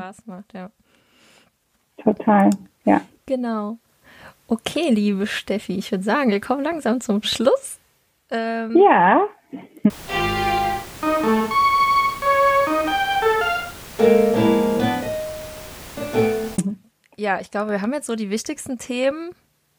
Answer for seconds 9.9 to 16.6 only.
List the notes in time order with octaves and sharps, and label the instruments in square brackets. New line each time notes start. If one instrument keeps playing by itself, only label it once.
[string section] G#1 F4 G4 F5
[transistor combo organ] D#4
A3
C#6
C#5
D#4
G5
A4
F5
[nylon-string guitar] G#3 A#3 A4 A#4 F5 G5
F3 G#3 A#3 B3 E4
F3 B3 D4
D#5
D4
A3 B3 A4 G5